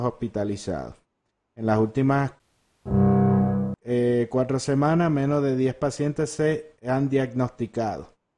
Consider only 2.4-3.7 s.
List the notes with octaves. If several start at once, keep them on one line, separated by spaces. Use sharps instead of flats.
C2 G2